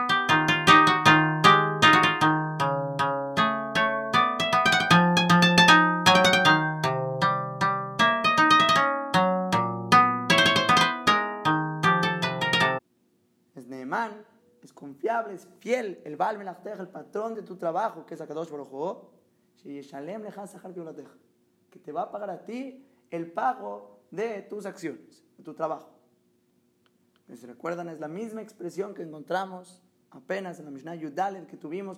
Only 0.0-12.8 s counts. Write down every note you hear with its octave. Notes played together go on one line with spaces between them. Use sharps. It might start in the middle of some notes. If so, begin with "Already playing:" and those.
Already playing: B3
G4
D#3 F4
F4
D#4 G4
F#4
D#3 F4
G#3 G4
D#4 F4
F#4
F4
D#3
C#3
C#3
A3 G#4
A3 C#5
B3 D5
E5
B3
G5
F#5
G5
F3 G#5
G#5
F3
A5
A5
D#4 G#5
F#3 G#5
G5
F#5
G5
D#3 F5
C3
G3
G3
A#3 E5
D#5
D#4
D#5
E5
D#5
C#4
F#3
A#2
B3
E4 C#5
C5
C#5
C5
B3
B4 C5
G#3 A#4
D#3
F3 G4
A4
C3 B4
A#4
A#4
C3 A4